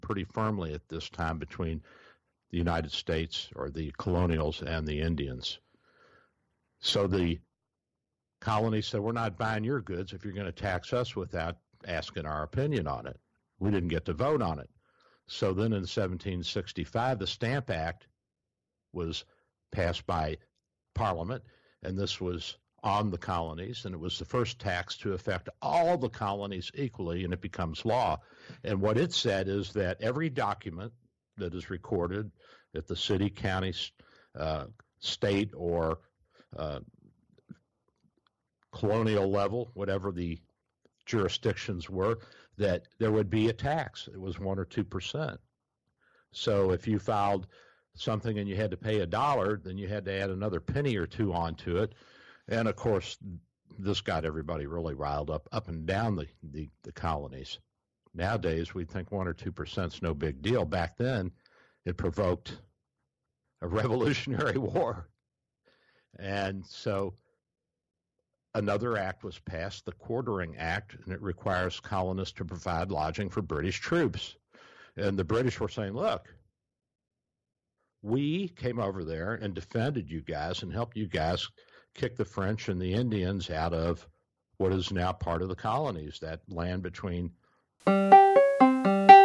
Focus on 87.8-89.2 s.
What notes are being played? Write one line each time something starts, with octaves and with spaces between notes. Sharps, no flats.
G3
G4
C#5
C4
G3
G4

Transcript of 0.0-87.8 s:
pretty firmly at this time between the United States or the colonials and the Indians. So the colonies said, We're not buying your goods if you're going to tax us without asking our opinion on it. We didn't get to vote on it. So then in 1765, the Stamp Act was passed by Parliament, and this was on the colonies, and it was the first tax to affect all the colonies equally, and it becomes law. And what it said is that every document that is recorded at the city, county, uh, state, or uh, colonial level, whatever the jurisdictions were, that there would be a tax. It was one or two percent. So if you filed something and you had to pay a dollar, then you had to add another penny or two onto it. And of course, this got everybody really riled up up and down the, the, the colonies. Nowadays, we think one or two percent is no big deal. Back then, it provoked a revolutionary war. And so another act was passed, the Quartering Act, and it requires colonists to provide lodging for British troops. And the British were saying, look, we came over there and defended you guys and helped you guys kick the French and the Indians out of what is now part of the colonies, that land between